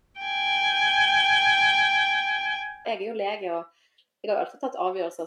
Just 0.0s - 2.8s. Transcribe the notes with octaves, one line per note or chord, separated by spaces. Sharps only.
G5 G#5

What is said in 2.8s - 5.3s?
Jeg er jo lege, og jeg har alltid tatt avgjørelser.